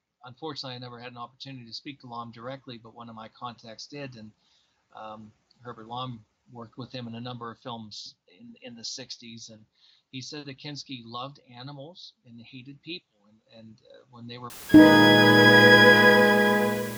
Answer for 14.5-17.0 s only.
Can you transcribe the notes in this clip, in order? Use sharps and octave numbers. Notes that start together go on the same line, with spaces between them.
A#2 G#3 D#4 B4 G#6